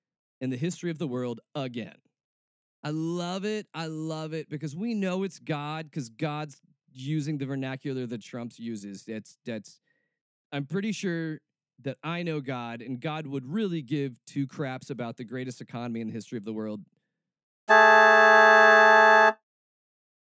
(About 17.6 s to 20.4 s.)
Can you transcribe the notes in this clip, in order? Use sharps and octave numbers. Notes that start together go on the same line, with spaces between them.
A3 G#4 A5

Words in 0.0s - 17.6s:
in the history of the world again. I love it. I love it because we know it's God because God's using the vernacular that Trump's uses. That's that's I'm pretty sure that I know God and God would really give two craps about the greatest economy in the history of the world